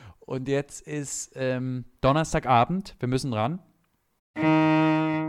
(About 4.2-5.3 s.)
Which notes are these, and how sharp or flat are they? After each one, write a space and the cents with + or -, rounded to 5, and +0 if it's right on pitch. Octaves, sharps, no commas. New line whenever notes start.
D#3 +15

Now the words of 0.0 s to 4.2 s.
Und jetzt ist ähm, Donnerstagabend, wir müssen ran.